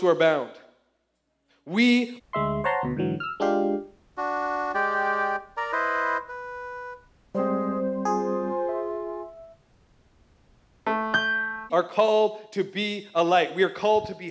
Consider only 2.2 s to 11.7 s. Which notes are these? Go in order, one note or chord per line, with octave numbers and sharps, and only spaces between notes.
D2 G#3 E5 C6
C5 C#5 F#5 A5 A#5 C6
D2 B2
G#2 D3 E3 F#3
E6 F6
G#3 D4 F4 G4 F5
D4 F#4
G#3 G4 D5 G5
A#4 D5 A#5
E4 B4 C5 D#5
B4
G3 G#3 C4 C5
F4 G#4
E5
A3
G6